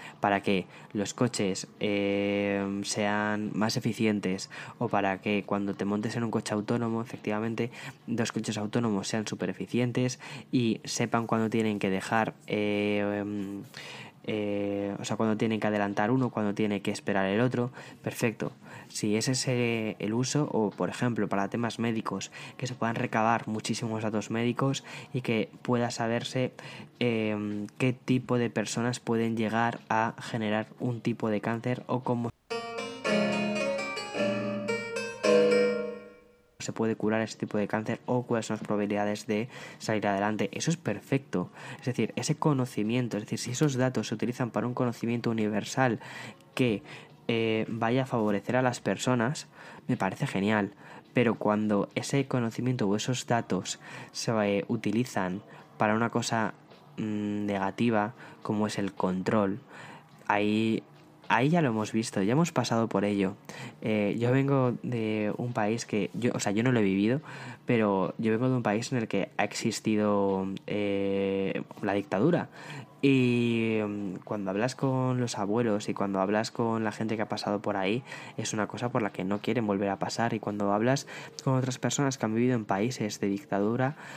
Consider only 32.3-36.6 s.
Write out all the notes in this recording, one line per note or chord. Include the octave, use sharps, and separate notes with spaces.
A#3
C4
F2 C3 F3 G#3 C#4
D#4
D#4
C#4
G4
G#4
A#1 G#2 G3
A#4
C5
G2 D#3 G#3 C5
A#4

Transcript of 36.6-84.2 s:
se puede curar ese tipo de cáncer o cuáles son las probabilidades de salir adelante. Eso es perfecto. Es decir, ese conocimiento, es decir, si esos datos se utilizan para un conocimiento universal que eh, vaya a favorecer a las personas, me parece genial. Pero cuando ese conocimiento o esos datos se eh, utilizan para una cosa mm, negativa, como es el control, ahí, ahí ya lo hemos visto, ya hemos pasado por ello. Eh, yo vengo de un país que, yo, o sea, yo no lo he vivido, pero yo vengo de un país en el que ha existido la dictadura y mm, cuando hablas con los abuelos y cuando hablas con la gente que ha pasado por ahí, es una cosa por la que no quieren volver a pasar. Y cuando hablas con otras personas que han vivido en países de dictadura,